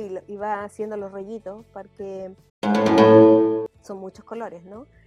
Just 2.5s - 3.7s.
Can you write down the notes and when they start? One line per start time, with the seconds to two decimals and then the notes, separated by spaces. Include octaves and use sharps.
2.63 G#2
2.75 A2
2.86 F#2
2.98 A2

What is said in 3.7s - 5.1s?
son muchos colores, ¿no?